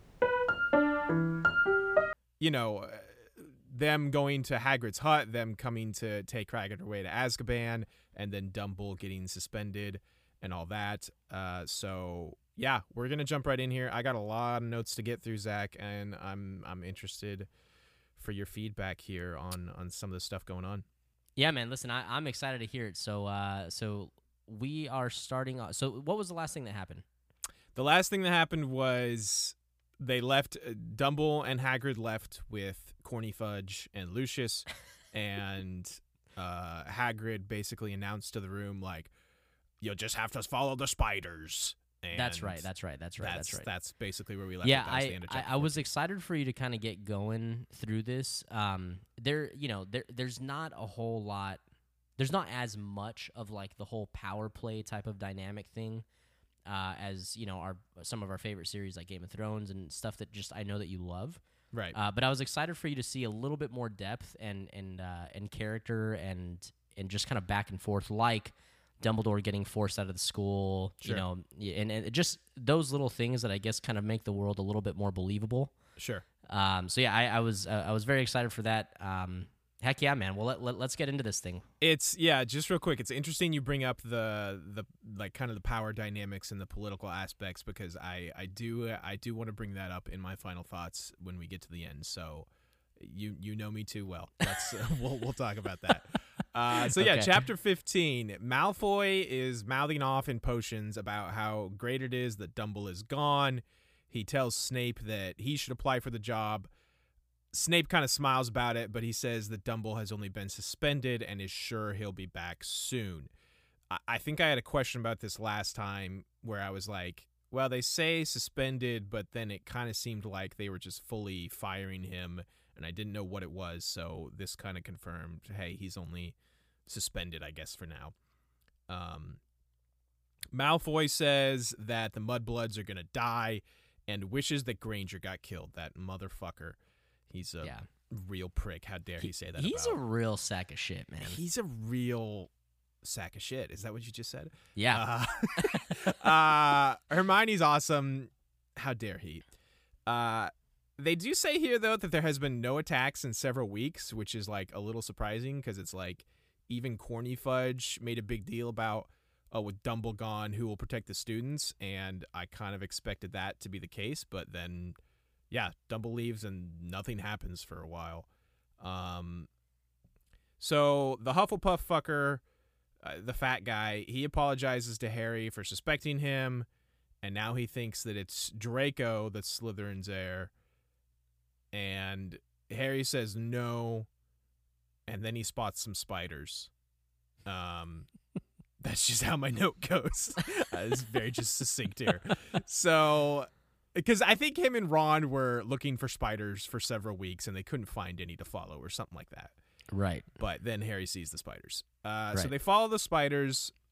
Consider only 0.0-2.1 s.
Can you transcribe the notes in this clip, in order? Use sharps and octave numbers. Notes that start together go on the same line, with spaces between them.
B4
F6
D4
E3
F6
G4
D#5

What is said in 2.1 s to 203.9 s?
you know them going to Hagrid's hut, them coming to take Hagrid away to Azkaban, and then Dumble getting suspended and all that. Uh, so yeah, we're gonna jump right in here. I got a lot of notes to get through, Zach, and I'm I'm interested for your feedback here on on some of the stuff going on. Yeah, man. Listen, I, I'm excited to hear it. So, uh, so we are starting. Off, so, what was the last thing that happened? The last thing that happened was they left uh, Dumble and Hagrid left with Corny Fudge and Lucius, and uh, Hagrid basically announced to the room like, "You'll just have to follow the spiders." And that's right. That's right. That's right. that's That's right. that's basically where we left. yeah. That was the I, I I was excited for you to kind of get going through this. Um, there, you know, there there's not a whole lot. There's not as much of like the whole power play type of dynamic thing. Uh, as you know, our some of our favorite series like Game of Thrones and stuff that just I know that you love. Right. Uh, but I was excited for you to see a little bit more depth and and uh, and character and and just kind of back and forth, like Dumbledore getting forced out of the school, you know, and, and just those little things that I guess kind of make the world a little bit more believable. sure. Um, so yeah, I, I was uh, I was very excited for that. Um, heck yeah, man! Well, let, let, let's get into this thing. It's yeah, just real quick. It's interesting you bring up the the like kind of the power dynamics and the political aspects because I I do I do want to bring that up in my final thoughts when we get to the end. So you you know me too well. Let's uh, we'll we'll talk about that. Uh, so yeah, Okay. chapter fifteen. Malfoy is mouthing off in potions about how great it is that Dumble is gone. He tells Snape that he should apply for the job. Snape kind of smiles about it, but he says that Dumble has only been suspended and is sure he'll be back soon. I, I think I had a question about this last time where I was like, well, they say suspended, but then it kind of seemed like they were just fully firing him, and I didn't know what it was. So this kind of confirmed, hey, he's only suspended, I guess, for now. Um, Malfoy says that the Mudbloods are gonna die, and wishes that Granger got killed. That motherfucker. He's a Yeah. real prick. How dare he, say that? He's about? a real sack of shit, man. he's a real sack of shit. Is that what you just said? Yeah. Uh, uh, Hermione's awesome. How dare he? Uh, they do say here though that there has been no attacks in several weeks, which is like a little surprising because it's like even Corny Fudge made a big deal about oh with Dumble gone, who will protect the students, and I kind of expected that to be the case, but then yeah, Dumble leaves and nothing happens for a while. Um, so the Hufflepuff fucker uh, the fat guy, he apologizes to Harry for suspecting him, and now he thinks that it's Draco that's Slytherin's heir. And Harry says no, and then he spots some spiders. Um, that's just how my note goes. uh, it's very just succinct here. So, because I think him and Ron were looking for spiders for several weeks, and they couldn't find any to follow, or something like that right. but then Harry sees the spiders. Uh, So they follow the spiders